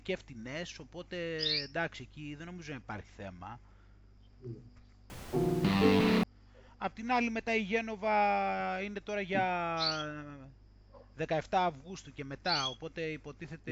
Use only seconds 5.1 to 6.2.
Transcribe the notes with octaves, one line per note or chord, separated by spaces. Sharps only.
B2 D#3 F3
G2
B3 D4 A4
F#3 A3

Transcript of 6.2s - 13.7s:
Απ' την άλλη μετά η Γένοβα είναι τώρα για 17 Αυγούστου και μετά, οπότε υποτίθεται,